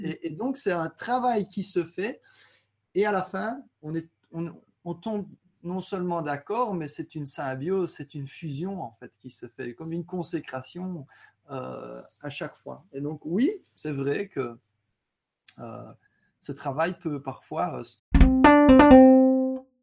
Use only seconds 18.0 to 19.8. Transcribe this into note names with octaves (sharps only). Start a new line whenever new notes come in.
D4
C4
D4
C4
D4
C4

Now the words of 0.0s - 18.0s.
Et, donc, c'est un travail qui se fait. Et à la fin, on est, on, tombe non seulement d'accord, mais c'est une symbiose, c'est une fusion, en fait, qui se fait, comme une consécration euh, à chaque fois. Et donc, oui, c'est vrai que euh, ce travail peut parfois